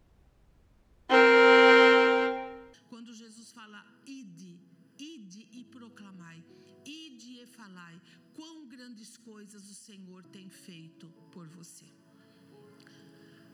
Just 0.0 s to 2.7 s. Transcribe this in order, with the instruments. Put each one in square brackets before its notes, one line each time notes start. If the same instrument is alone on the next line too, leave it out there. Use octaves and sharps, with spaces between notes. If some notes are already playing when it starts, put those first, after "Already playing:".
[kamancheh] C4 A#4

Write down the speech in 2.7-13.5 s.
quando Jesus fala, ide, ide e proclamai, ide e falai, quão grandes coisas o Senhor tem feito por você.